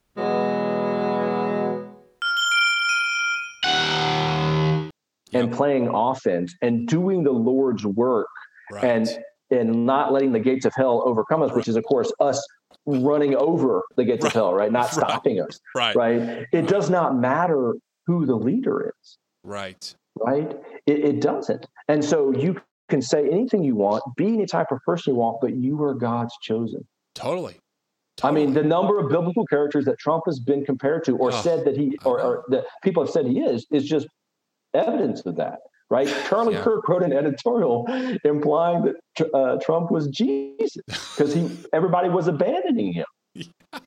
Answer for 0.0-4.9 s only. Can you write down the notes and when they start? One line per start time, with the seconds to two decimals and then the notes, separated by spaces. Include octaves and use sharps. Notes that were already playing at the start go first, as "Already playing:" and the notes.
0.17 B2 E3 F#3 G#3 B3
2.22 F6
2.37 G7
2.52 D7
2.89 D#7
3.64 D#2 F#5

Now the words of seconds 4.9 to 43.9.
yep. and playing offense and doing the Lord's work right. and and not letting the gates of hell overcome us, which is of course us running over the gates of hell, right? Not stopping us, right? Right. It does not matter who the leader is, right? Right? It, it doesn't. And so you can say anything you want, be any type of person you want, but you are God's chosen. Totally. Totally. I mean, the number of biblical characters that Trump has been compared to, or oh, said that he, or, or that people have said he is, is just evidence of that. right? Charlie yeah. Kirk wrote an editorial implying that uh, Trump was Jesus because he everybody was abandoning him